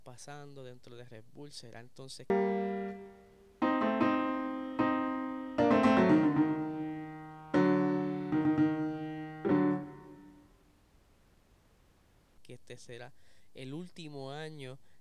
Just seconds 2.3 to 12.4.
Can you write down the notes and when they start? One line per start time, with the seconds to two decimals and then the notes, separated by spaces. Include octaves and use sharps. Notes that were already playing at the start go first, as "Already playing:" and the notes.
Already playing: G3 A#3
3.62 C4 D#4
3.81 A3 C4
4.00 C4 D#4
4.79 C4 D#4
5.58 A#3 D4
5.71 A3 C4
5.83 A3 C4
5.97 F#3 A3
6.09 D#3
6.23 D3
6.36 D#3
7.54 D3 F#3
8.32 D#3
8.45 D#3
8.58 D#3
9.45 G3
9.49 D3 F#3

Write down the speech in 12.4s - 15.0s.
que este será el último año